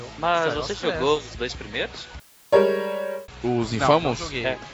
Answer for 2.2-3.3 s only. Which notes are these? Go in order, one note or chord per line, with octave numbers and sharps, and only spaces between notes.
G3 G#3 A#4 C#5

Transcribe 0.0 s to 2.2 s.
Mas Saiu você jogou pressas. os dois primeiros?